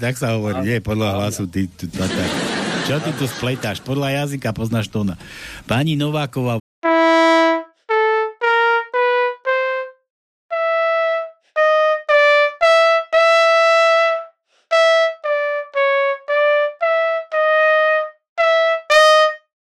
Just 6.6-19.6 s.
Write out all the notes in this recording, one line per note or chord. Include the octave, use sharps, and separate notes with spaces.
E4
A4
A#4
B4
C5
E5
D#5
D5
E5
E5
E5
D5
C#5
D5
E5
D#5
E5
D#5